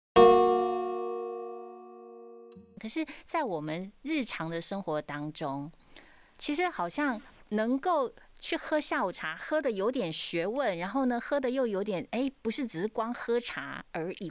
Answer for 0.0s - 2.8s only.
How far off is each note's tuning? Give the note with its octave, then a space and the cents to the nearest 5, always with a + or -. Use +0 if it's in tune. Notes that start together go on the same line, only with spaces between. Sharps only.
A#3 +0 F#4 -25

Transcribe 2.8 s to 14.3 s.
可是，在我们日常的生活当中，其实好像能够去喝下午茶，喝的有点学问，然后呢，喝的又有点哎，不是只是光喝茶而已。